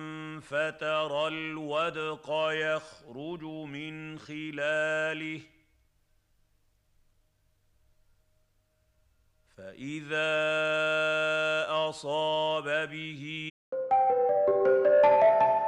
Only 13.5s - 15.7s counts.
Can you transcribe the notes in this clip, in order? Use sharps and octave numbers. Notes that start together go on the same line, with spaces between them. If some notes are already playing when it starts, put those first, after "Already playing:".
C5
G5
B4
D5
G4
C5
D5
A5
E5
A5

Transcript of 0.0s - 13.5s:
فترى الودق يخرج من خلاله. فإذا أصاب به